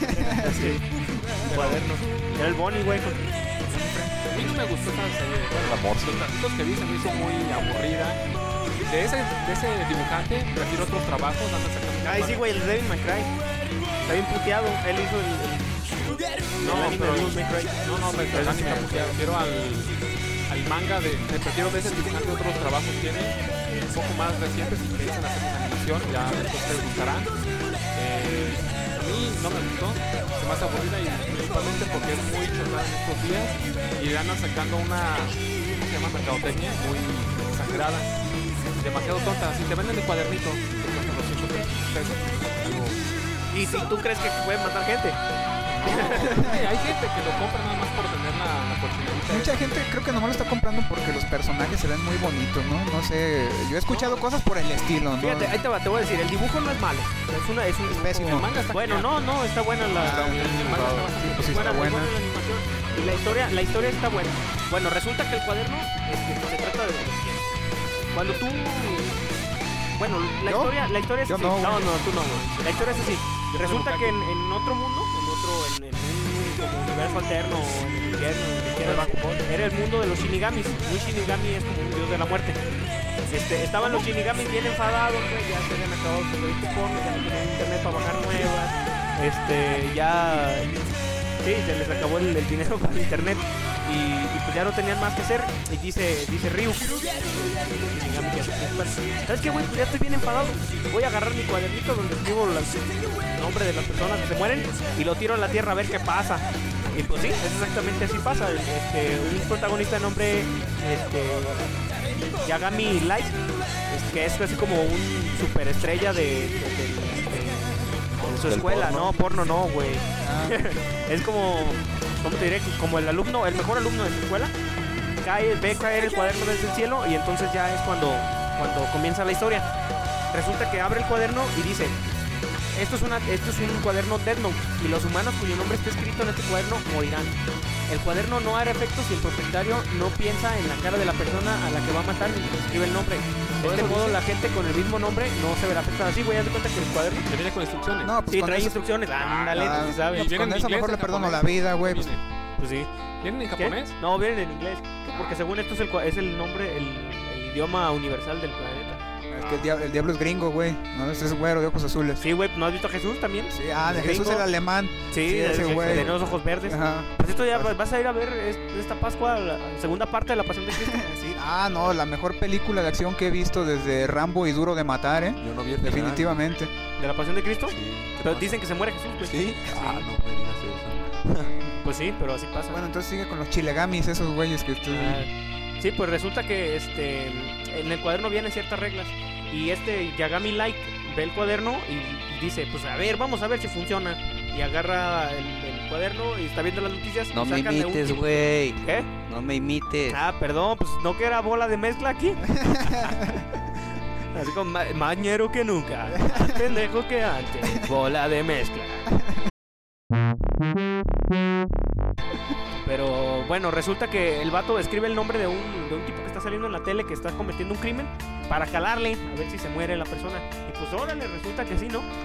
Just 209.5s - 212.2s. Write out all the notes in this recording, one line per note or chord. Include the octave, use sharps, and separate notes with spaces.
A#2
D1
D#3
G3
D1
F#3
D1
G1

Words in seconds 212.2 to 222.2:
Pero bueno, resulta que el vato escribe el nombre de un, de un tipo que está saliendo en la tele que está cometiendo un crimen para calarle, a ver si se muere la persona. Y pues órale, resulta que sí, ¿no?